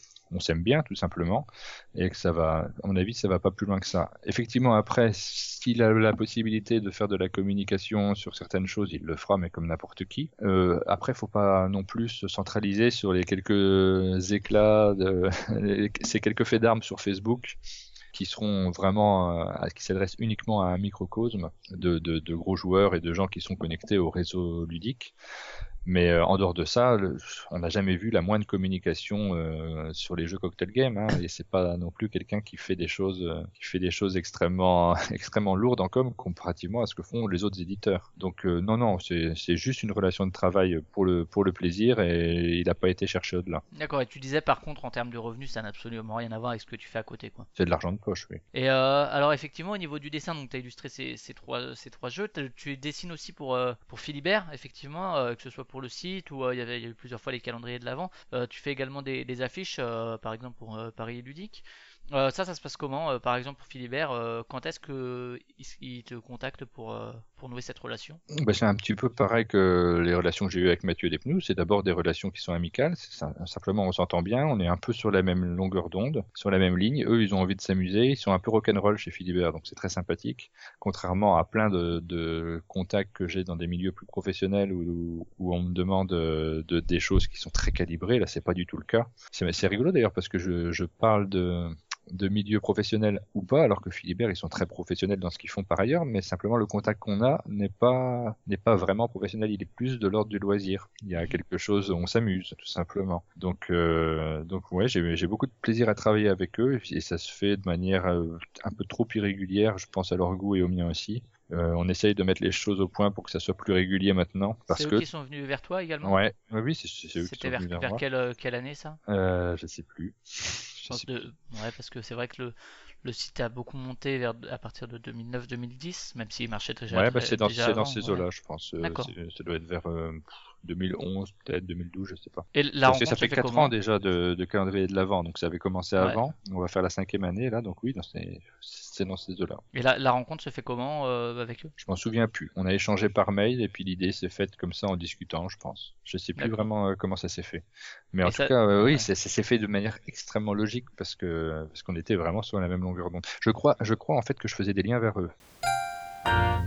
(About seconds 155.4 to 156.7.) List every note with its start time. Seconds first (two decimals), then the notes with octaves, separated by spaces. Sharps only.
155.63 F5 G5
156.26 A1 F2 A#3 D4 F4 A#5 G6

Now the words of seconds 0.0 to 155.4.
on s'aime bien tout simplement et que ça va à mon avis ça va pas plus loin que ça effectivement après s'il a la possibilité de faire de la communication sur certaines choses il le fera mais comme n'importe qui euh, après faut pas non plus se centraliser sur les quelques éclats de ces quelques faits d'armes sur Facebook qui seront vraiment, euh, qui s'adressent uniquement à un microcosme de, de, de gros joueurs et de gens qui sont connectés au réseau ludique. Mais euh, en dehors de ça, le- on n'a jamais vu la moindre communication euh, sur les jeux cocktail game. Hein, et c'est pas non plus quelqu'un qui fait des choses, euh, qui fait des choses extrêmement, extrêmement lourdes en com comparativement à ce que font les autres éditeurs. Donc non, non, c'est juste une relation de travail pour le pour le plaisir et il n'a pas été cherché au-delà. D'accord, et tu disais par contre en termes de revenus, ça n'a absolument rien à voir avec ce que tu fais à côté, quoi. C'est de l'argent de poche, oui. Et alors effectivement au niveau du dessin, donc tu as illustré ces, ces trois, ces trois jeux, tu dessines aussi pour, pour Philibert, effectivement, que ce soit pour le site ou euh, il y avait eu plusieurs fois les calendriers de l'avant. Euh, tu fais également des, affiches, euh, par exemple pour Paris Ludique. Ça, ça se passe comment Par exemple pour Philibert, quand est-ce que il, s- il te contacte pour, pour nouer cette relation Bah, c'est un petit peu pareil que les relations que j'ai eues avec Mathieu Despnous. C'est d'abord des relations qui sont amicales. Simplement, on s'entend bien. On est un peu sur la même longueur d'onde, sur la même ligne. Eux, ils ont envie de s'amuser. Ils sont un peu rock'n'roll chez Philibert, donc c'est très sympathique. Contrairement à plein de, contacts que j'ai dans des milieux plus professionnels où, on me demande euh, de, des choses qui sont très calibrées. Là, c'est pas du tout le cas. C'est rigolo d'ailleurs parce que je parle de de milieux professionnels ou pas, alors que Philibert, ils sont très professionnels dans ce qu'ils font par ailleurs, mais simplement le contact qu'on a n'est pas n'est pas vraiment professionnel, il est plus de l'ordre du loisir. Il y a quelque chose, on s'amuse tout simplement. Donc euh, donc ouais, j'ai j'ai beaucoup de plaisir à travailler avec eux et ça se fait de manière euh, un peu trop irrégulière, je pense à leur goût et au mien aussi. Euh, on essaye de mettre les choses au point pour que ça soit plus régulier maintenant, parce C'est eux que qui sont venus vers toi également? Ouais, oui, c'est c'est eux qui sont vers, venus vers vers moi. quelle, euh, quelle année ça? Euh, je sais plus. Je Je pense sais de... Ouais, parce que c'est vrai que le, le site a beaucoup monté vers, à partir de 2009-2010, même s'il marchait déjà, Ouais, bah très- c'est dans, c'est ces ouais. eaux-là, je pense. Euh, c'est- ça doit être vers euh, pff, 2011, peut-être 2012, je sais pas. Et la Parce que ça fait fait 4 comment ans déjà de, de calendrier de l'avant, donc ça avait commencé Ouais. avant. On va faire la cinquième année là, donc oui, dans ces- c'est dans ces eaux-là. Et la, la rencontre se fait comment euh, avec eux? Je m'en souviens plus. On a échangé par mail et puis l'idée s'est faite comme ça en discutant, je pense. Je sais plus vraiment euh, comment ça s'est fait. Mais en tout cas, euh, oui, ouais. ça, ça s'est fait de manière extrêmement logique parce que parce qu'on était vraiment sur la même longueur d'onde. Je crois, je crois en fait que je faisais des liens vers eux.